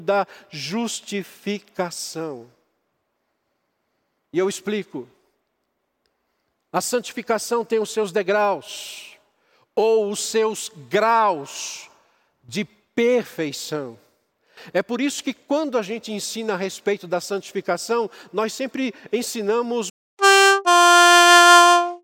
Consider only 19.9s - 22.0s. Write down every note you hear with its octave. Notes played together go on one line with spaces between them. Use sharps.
G4
F4